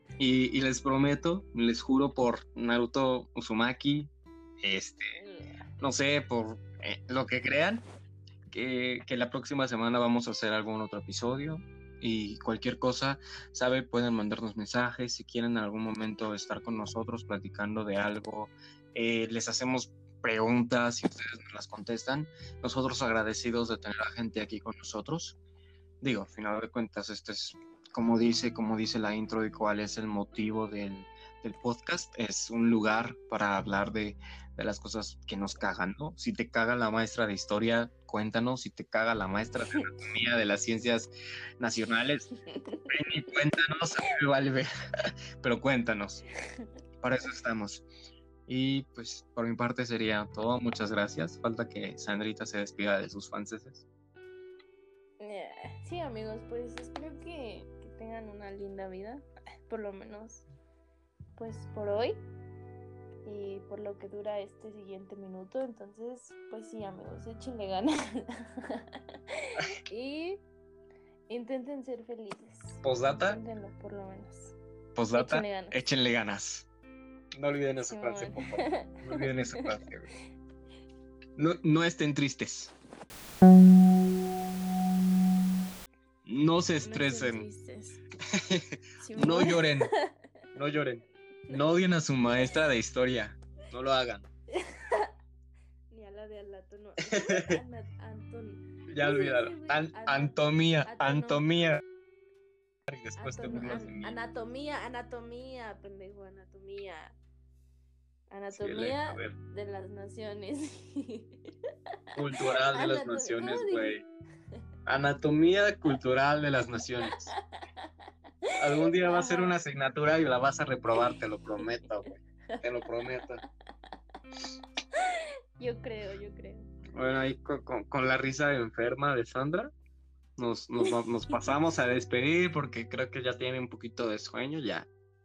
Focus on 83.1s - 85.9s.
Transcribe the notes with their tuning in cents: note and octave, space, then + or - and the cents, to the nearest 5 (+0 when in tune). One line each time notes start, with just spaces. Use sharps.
F#3 +0 F#5 +0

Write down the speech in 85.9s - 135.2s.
No se No estresen. No lloren. No lloren. No odien a su maestra de historia. No lo hagan. Ni a la de Alato, no. Anton. Ya ¿Cómo se olvídalo. dice, güey? An- Ana- antomía. Atono- Antomía. Y después te Atono- burlas de an- mí. anatomía, anatomía, pendejo, anatomía. Anatomía de las naciones. Cultural de las naciones, ¿cómo güey. Anatomía cultural de las naciones. Algún día va a ser una asignatura y la vas a reprobar, te lo prometo, güey. Te lo prometo. yo creo, yo creo. Bueno, ahí con, con- con la risa enferma de Sandra, nos, nos, va- nos pasamos a despedir porque creo que ya tiene un poquito de sueño, ya.